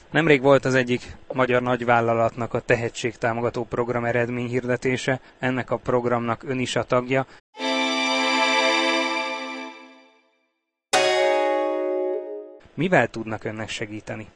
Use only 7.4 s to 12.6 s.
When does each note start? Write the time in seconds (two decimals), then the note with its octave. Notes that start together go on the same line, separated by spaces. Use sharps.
7.59 C4 E4 A4 D6 D7
10.93 D#4 F#4 G#4 C#5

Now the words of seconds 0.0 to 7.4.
Nemrég volt az egyik magyar nagyvállalatnak a tehetségtámogató program eredményhirdetése. Ennek a programnak ön is a tagja.